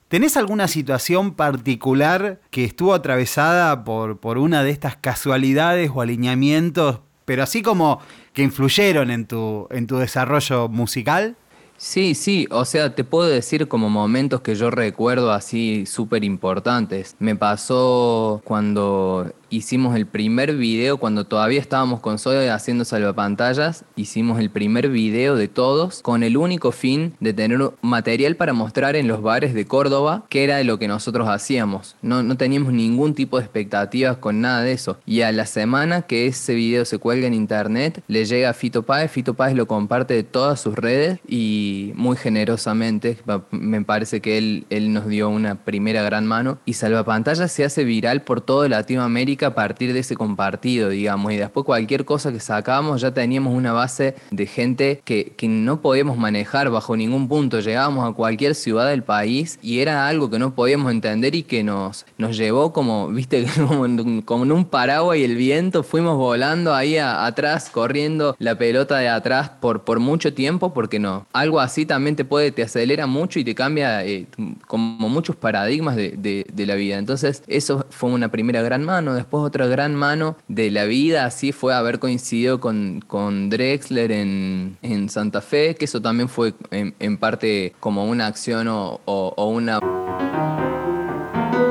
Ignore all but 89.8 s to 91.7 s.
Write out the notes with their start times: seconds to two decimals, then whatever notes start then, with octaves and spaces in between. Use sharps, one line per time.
89.81 F#2 F#4
90.07 F#2
90.19 C#4
90.33 D#3
90.58 D2 C4
90.83 F3
91.08 D3
91.33 E2 A#3
91.53 B3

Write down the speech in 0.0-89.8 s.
¿Tenés alguna situación particular que estuvo atravesada por, por una de estas casualidades o alineamientos pero así como que influyeron en tu, en tu desarrollo musical. Sí, sí, o sea, te puedo decir como momentos que yo recuerdo así súper importantes. Me pasó cuando hicimos el primer video, cuando todavía estábamos con Soy haciendo salvapantallas, hicimos el primer video de todos con el único fin de tener material para mostrar en los bares de Córdoba, que era lo que nosotros hacíamos. No, no teníamos ningún tipo de expectativas con nada de eso. Y a la semana que ese video se cuelga en internet, le llega a Fito Páez, Fito Páez lo comparte de todas sus redes y muy generosamente, me parece que él, él nos dio una primera gran mano y Salvapantallas se hace viral por toda Latinoamérica a partir de ese compartido, digamos, y después cualquier cosa que sacábamos ya teníamos una base de gente que, que no podíamos manejar bajo ningún punto. Llegábamos a cualquier ciudad del país y era algo que no podíamos entender y que nos, nos llevó como, viste, como en, como un paraguas y el viento, fuimos volando ahí atrás, corriendo la pelota de atrás por, por mucho tiempo, porque no, algo así también te puede, te acelera mucho y te cambia eh, como muchos paradigmas de, de, la vida. Entonces, eso fue una primera gran mano. Después, otra gran mano de la vida, así fue haber coincidido con, con Drexler en, en Santa Fe, que eso también fue en, parte como una acción o, o una